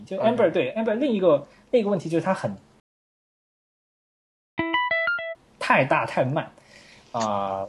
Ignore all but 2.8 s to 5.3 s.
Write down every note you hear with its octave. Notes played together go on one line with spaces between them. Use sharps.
E4
B5
E5
F6
E5